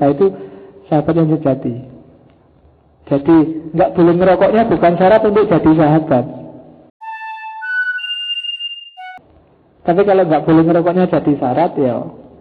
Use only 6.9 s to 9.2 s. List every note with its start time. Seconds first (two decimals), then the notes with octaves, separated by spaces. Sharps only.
7.01 A5
7.62 F#6
7.98 F7
8.97 F#5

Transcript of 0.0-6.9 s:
Nah, itu sahabat yang sejati. Jadi nggak boleh ngerokoknya bukan syarat untuk jadi sahabat.